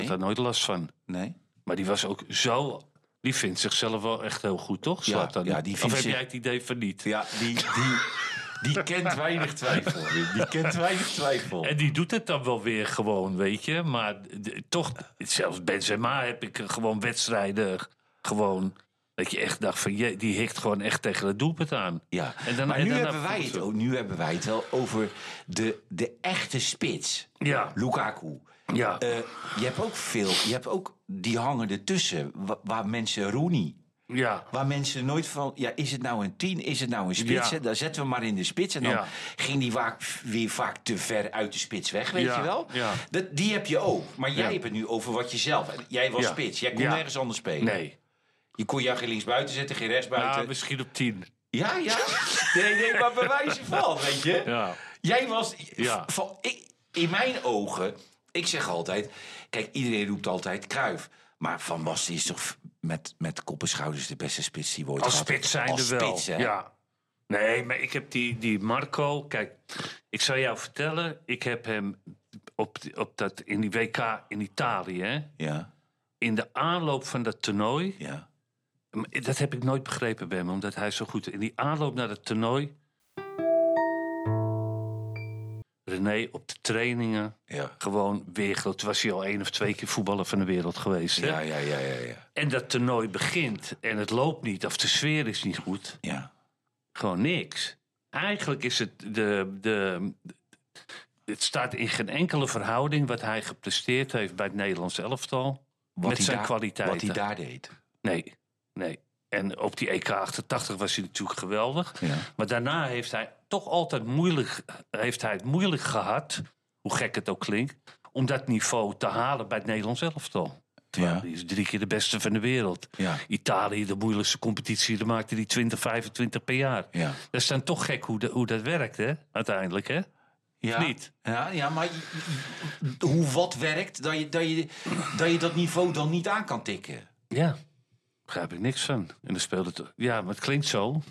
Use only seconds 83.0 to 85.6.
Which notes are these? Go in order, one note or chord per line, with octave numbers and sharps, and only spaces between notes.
G4
E4
A#5
A2
D7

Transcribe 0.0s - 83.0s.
had daar nooit last van. nee. Maar die was ook zo... Die vindt zichzelf wel echt heel goed, toch? Ja, die of vindt heb zich- jij het idee van niet? Ja, die, die, die kent weinig twijfel. Die kent weinig twijfel. En die doet het dan wel weer gewoon, weet je. Maar toch, zelfs Benzema heb ik gewoon wedstrijden gewoon... Dat je echt dacht van, je, die hikt gewoon echt tegen het doelpunt aan. Ja, En dan- maar en nu, hebben wij het, ook- nu hebben wij het wel over de, de echte spits. Ja. Lukaku. Ja. Eh, je hebt ook veel, je hebt ook die hangen ertussen. wa- Waar mensen Rooney, Ja, waar mensen nooit van... Ja, is het nou een tien, is het nou een spits? Ja. Dan zetten we maar in de spits. En dan Ja. ging die vaak, weer vaak te ver uit de spits weg, weet Ja, je wel? ja. Dat, die heb je ook. Maar jij hebt het nu over wat je zelf... Jij was spits, jij kon nergens anders spelen. nee. Je kon jou geen linksbuiten zetten, geen rechtsbuiten. Ja, misschien op tien. Ja, ja. Nee, nee, maar bij wijze van, weet je. Ja. Jij was... Van, ik, in mijn ogen... Ik zeg altijd... Kijk, iedereen roept altijd Kruif. Maar Van Basten is toch met, met kop en schouders de beste spits die we ooit Als gehad spits zijn er wel. Spits, ja. Nee, maar ik heb die, die Marco. Kijk, ik zal jou vertellen. Ik heb hem op, op dat, in die WK in Italië. Hè, Ja, in de aanloop van dat toernooi. ja. Dat heb ik nooit begrepen bij hem, omdat hij zo goed. In die aanloop naar het toernooi.